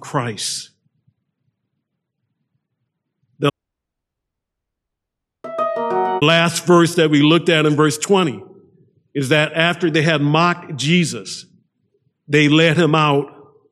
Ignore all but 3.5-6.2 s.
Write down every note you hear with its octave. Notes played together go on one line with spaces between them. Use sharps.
E5
D#5
A#3
F#3
F#5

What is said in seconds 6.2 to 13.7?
last verse that we looked at in verse 20 is that after they had mocked Jesus, they led him out